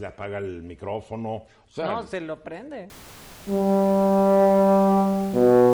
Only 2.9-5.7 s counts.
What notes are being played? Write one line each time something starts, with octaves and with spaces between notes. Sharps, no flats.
G3
B2